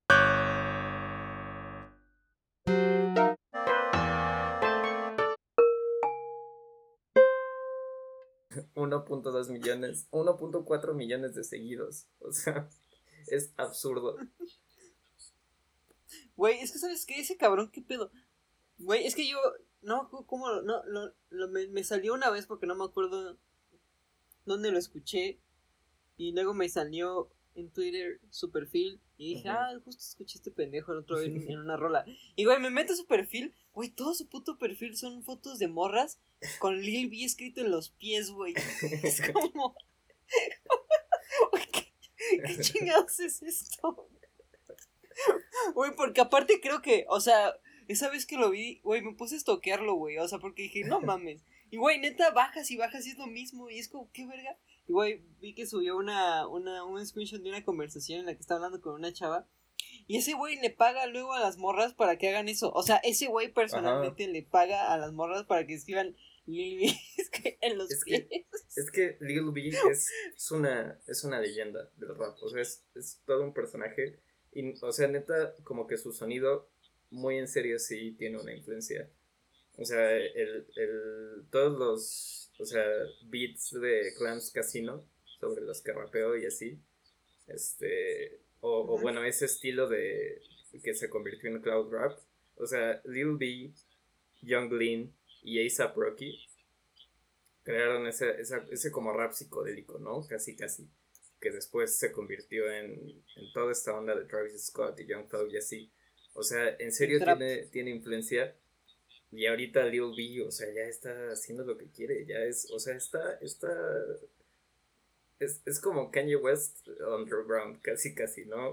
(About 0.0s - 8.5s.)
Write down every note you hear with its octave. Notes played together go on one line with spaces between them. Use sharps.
G1 C#5 D6 F#6 G6
F#3 G4 C5
D#4 A#4 E5 F5
A#3 C4 D5
B4 C5
E2 E6
A3 C5 A5
C#6
A4 D5
A#4
G#5
C5